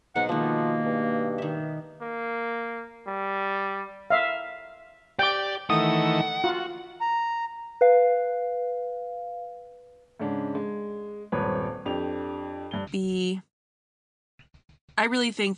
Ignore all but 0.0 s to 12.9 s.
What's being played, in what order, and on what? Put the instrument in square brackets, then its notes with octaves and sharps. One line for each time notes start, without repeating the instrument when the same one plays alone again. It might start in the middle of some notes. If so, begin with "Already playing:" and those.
[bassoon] G#2 [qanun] B2 F#3 [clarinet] F#5
[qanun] D#3 G#3 [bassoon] F3 [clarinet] A#3
[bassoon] G2
[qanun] D#3 E5
[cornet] A#3
G3
[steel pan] E5 F5
[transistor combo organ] G4 [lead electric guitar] D5 [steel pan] G5 D6
[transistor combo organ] D#3 E3 A3 [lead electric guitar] F#5 [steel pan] D#6
[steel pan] F4 [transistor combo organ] F#4
[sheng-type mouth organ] A#5
[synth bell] B4 F5
[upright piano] G#2 C#3 G#3 C#4 D4
G#3
D#1 G#1 G2 B4 C#5
F2 D4 G4 F7
G2 G7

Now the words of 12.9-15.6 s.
be I really think